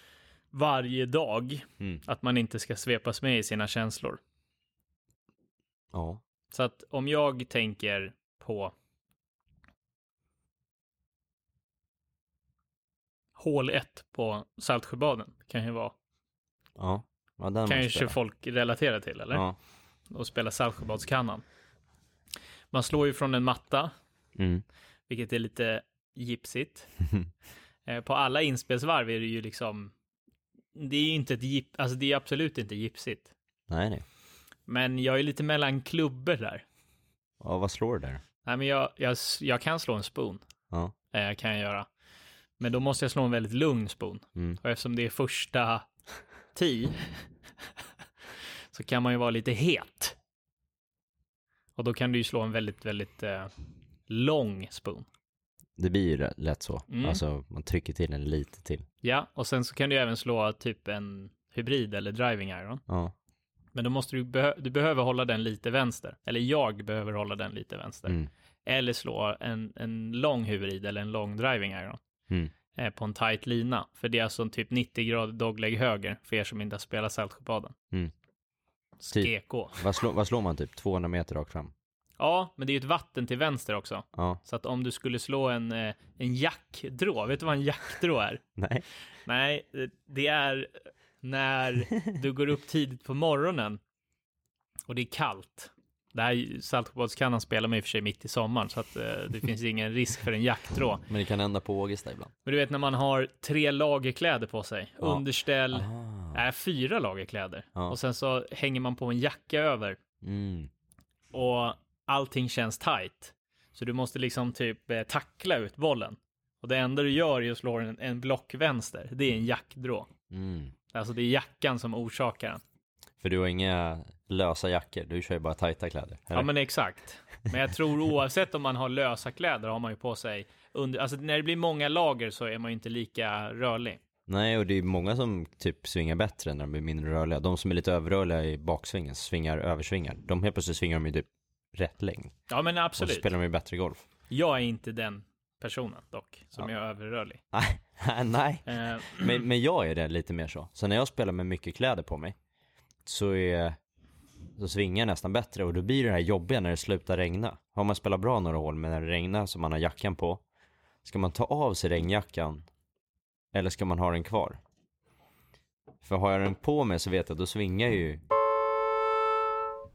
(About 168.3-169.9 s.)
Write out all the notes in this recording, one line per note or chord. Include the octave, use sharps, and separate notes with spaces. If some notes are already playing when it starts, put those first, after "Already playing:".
A4 C#5 C6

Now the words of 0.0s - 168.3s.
varje dag. Mm. Att man inte ska svepas med i sina känslor. Ja. Så att om jag tänker på hål 1 på Saltsjöbaden, kan ju vara, Ja. ja den kanske folk relatera till, eller? Ja. Och spela Saltsjöbadskannan. Man slår ju från en matta, Mm. vilket är lite gipsigt. Eh, på alla inspelsvarv är det ju liksom, det är inte ett gip, alltså det är absolut inte gipsigt. Nej, nej. Men jag är lite mellan klubbor där. Ja, vad slår du där? Nej, men jag, jag, jag kan slå en spoon. Ja. Eh, kan jag göra. Men då måste jag slå en väldigt lugn spoon. Mm. Och eftersom det är första tee så kan man ju vara lite het. Och då kan du ju slå en väldigt, väldigt eh, lång spoon. Det blir ju lätt så. Mm. Alltså, man trycker till den lite till. Ja, och sen så kan du även slå typ en hybrid eller driving iron. Ja. Men då måste du, behö- du behöver hålla den lite vänster. Eller jag behöver hålla den lite vänster. Mm. Eller slå en, en lång hybrid eller en lång driving iron. Mm. eh, på en tight lina. För det är alltså en typ 90 grader dogleg höger för er som inte har spelat Saltsjöbaden. Mm. Skeko. Vad, slår, vad slår man typ? 200 meter rakt fram? Ja, men det är ju ett vatten till vänster också. Ja. Så att om du skulle slå en, eh, en jackdrå, vet du vad en jackdrå är? Nej. Nej, det är när du går upp tidigt på morgonen och det är kallt. Det här Saltsjöbadskannan spelar man i och för sig mitt i sommaren, så att eh, det finns ingen risk för en jackdrå. Men det kan hända på Ågesta ibland. Men du vet när man har tre lager kläder på sig, Ja. underställ, Ah. är fyra lager kläder. Ja. Och sen så hänger man på en jacka över Mm. och allting känns tight. Så du måste liksom typ eh, tackla ut bollen. Och det enda du gör är att slå en, en block vänster. Det är en jackdrå. Mm. Alltså det är jackan som orsakar den. För du har inga lösa jackor, du kör ju bara tajta kläder. Ja men exakt. Men jag tror oavsett om man har lösa kläder har man ju på sig under, alltså när det blir många lager så är man ju inte lika rörlig. Nej, och det är många som typ svingar bättre när de blir mindre rörliga. De som är lite överrörliga i baksvingen, svingar översvingar. De helt plötsligt svingar de ju typ rätt längd. Ja men Och så absolut. spelar de ju bättre golf. Jag är inte den personen dock, som är överrörlig. Nej, nej. Eh, Men, men jag är det lite mer så. Så när jag spelar med mycket kläder på mig så, är, så svingar jag nästan bättre och då blir det här jobbiga när det slutar regna. Har man spelat bra några hål men när det regnar så man har jackan på, ska man ta av sig regnjackan eller ska man ha den kvar? För har jag den på mig så vet jag att då svingar jag ju